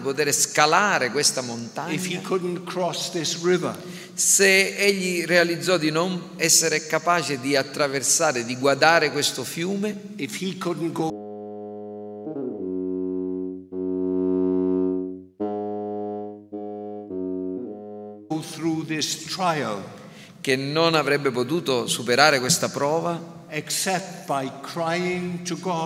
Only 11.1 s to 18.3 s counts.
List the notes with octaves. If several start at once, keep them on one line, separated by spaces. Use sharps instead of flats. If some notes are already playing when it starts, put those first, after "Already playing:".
Already playing: G#2
D#3
C#3
B2
G#2
F#2
F#2
G#2
G#2
F#2
B2
G#2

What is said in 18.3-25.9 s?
trial, che non avrebbe potuto superare questa prova,